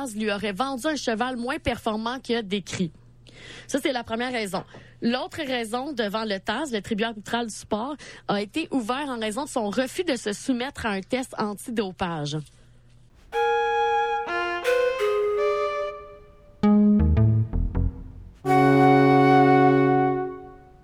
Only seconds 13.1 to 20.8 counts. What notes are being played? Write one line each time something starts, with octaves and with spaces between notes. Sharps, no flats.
A#4 G#5
F4
B4 C5
G#4
D5
G#3
D#2
A2
E1
F1
C#3 F#4 F#5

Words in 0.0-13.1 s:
lui aurait vendu un cheval moins performant que décrit. Ça, c'est la première raison. L'autre raison, devant le TAS, le tribunal arbitral du sport, a été ouvert en raison de son refus de se soumettre à un test antidopage.